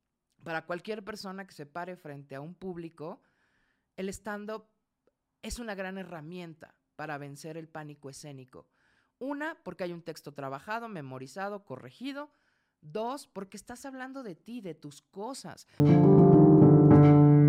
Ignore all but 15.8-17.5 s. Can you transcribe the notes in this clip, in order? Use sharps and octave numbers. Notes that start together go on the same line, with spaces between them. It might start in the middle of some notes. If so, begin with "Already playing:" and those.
Already playing: D3
F3
G3
F3
D#3
D3
D3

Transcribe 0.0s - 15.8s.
para cualquier persona que se pare frente a un público, el stand-up es una gran herramienta para vencer el pánico escénico. Una, porque hay un texto trabajado, memorizado, corregido. Dos, porque estás hablando de ti, de tus cosas.